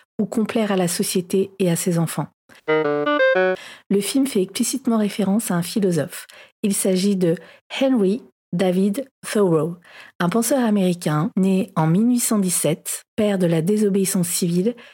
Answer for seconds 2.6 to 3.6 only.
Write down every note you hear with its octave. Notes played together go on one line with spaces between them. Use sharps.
D#3
D3
D4
C5
F#3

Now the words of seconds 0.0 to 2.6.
ou complaire à la société et à ses enfants?